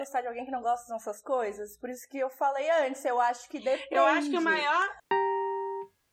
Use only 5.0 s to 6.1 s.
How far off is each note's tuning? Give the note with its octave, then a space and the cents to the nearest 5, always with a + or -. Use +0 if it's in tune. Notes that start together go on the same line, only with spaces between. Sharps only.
G4 +0 A#5 +0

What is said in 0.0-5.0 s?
gostar de alguém que não gosta das nossas coisas. Por isso que eu falei antes, eu acho que depende. Eu acho que o maior.